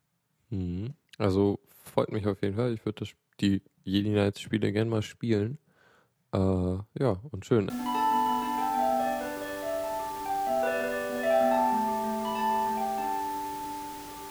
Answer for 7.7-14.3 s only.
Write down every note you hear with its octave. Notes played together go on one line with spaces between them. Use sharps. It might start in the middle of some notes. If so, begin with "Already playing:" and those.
Already playing: B3
D4
B5
A4 A5
B3 B5
B3 B5
D4 A5
A4 G5
B3 G5
E5
B3
D5
D4
D4 B4
G4 D5
D4
E5
G4
D4 A5
G4
D4
G4 G5
B3 E5
G4 B4 D5
B3 B4
D5
G4
B3
D5
G4 E5
G5
B3
A5
G4
A3
G4
A3
G4
B5
A3 A5
G4
A3
G5
G4
D4 A5
G4
D4
G4
D4
G4
D4
G4